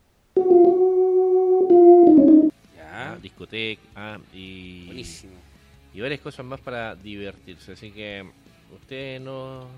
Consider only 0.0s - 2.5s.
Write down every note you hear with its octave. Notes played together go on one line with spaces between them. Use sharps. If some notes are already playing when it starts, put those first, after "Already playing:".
F#4
F4
F#4
F4
D#4
C#4
D#4